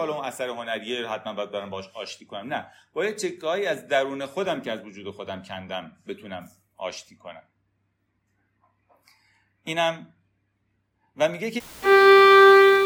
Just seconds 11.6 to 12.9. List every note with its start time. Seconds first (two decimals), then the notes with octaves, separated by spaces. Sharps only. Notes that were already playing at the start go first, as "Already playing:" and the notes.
11.85 G4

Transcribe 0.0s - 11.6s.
حالا اون اثر هنریه حتما باید برم باش آشتی کنم نه. با یه تکه از درون خودم که از وجود خودم کندم بتونم آشتی کنم. اینم و میگه که